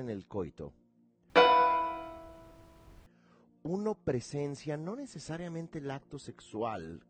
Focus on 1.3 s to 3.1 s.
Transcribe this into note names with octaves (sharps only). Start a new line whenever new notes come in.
E4 B4 F5 F#5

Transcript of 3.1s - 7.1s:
uno presencia no necesariamente el acto sexual